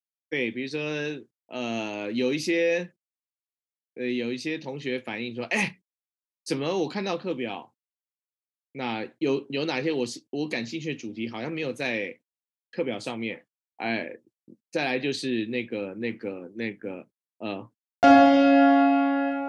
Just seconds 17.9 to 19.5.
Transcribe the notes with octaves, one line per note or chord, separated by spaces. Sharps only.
C#4 F5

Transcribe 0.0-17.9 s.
对，比如说呃，有一些呃，有一些同学反映说，哎，怎么我看到课表，那有有哪些我是我感兴趣的主题，好像没有在课表上面，哎。再来就是那个、那个、那个，呃，